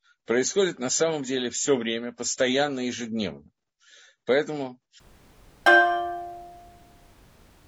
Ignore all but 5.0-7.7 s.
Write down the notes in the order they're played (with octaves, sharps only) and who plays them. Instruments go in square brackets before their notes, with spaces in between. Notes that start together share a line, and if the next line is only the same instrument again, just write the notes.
[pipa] F4 D5 G5